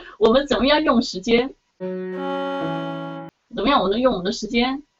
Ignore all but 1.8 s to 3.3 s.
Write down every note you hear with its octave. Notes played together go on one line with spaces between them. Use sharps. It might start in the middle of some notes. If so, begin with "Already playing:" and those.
Already playing: F#3
C#4
E3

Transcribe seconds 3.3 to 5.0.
怎么样我们用我们的时间，